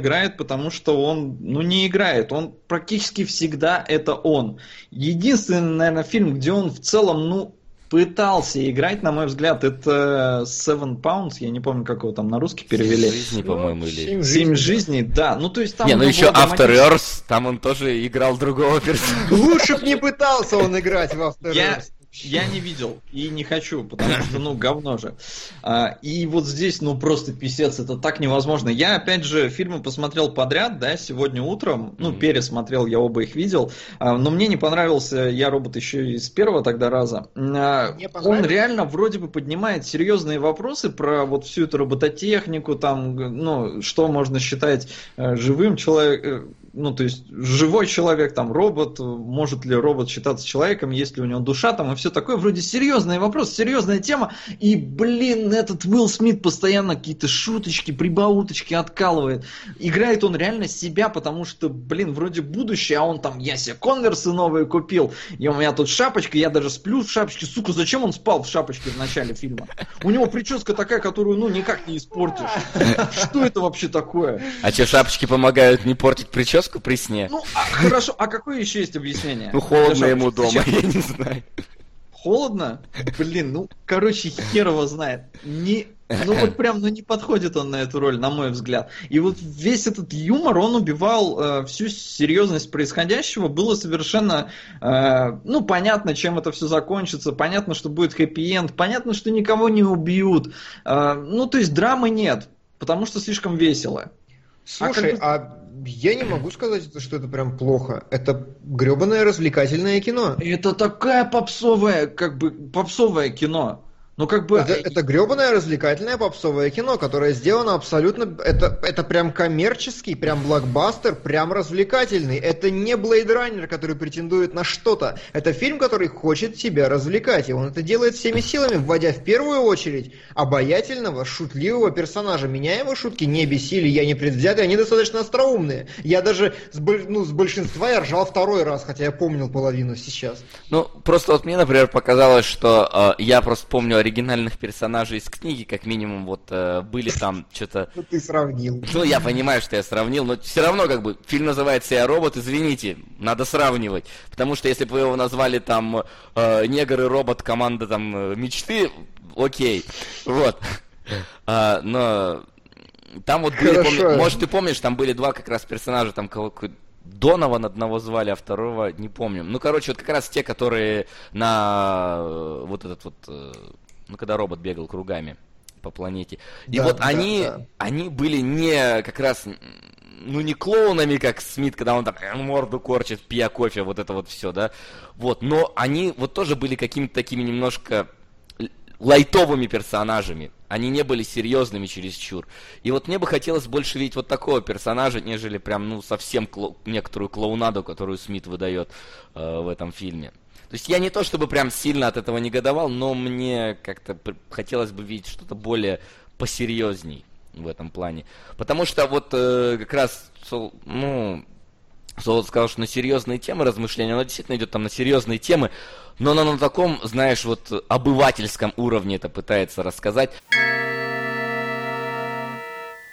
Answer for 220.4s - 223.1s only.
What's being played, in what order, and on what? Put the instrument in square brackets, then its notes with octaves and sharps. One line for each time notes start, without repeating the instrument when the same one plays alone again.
[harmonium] C3 A#3 [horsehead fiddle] A#4 E5 [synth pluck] G#6 C#7 [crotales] A6 B6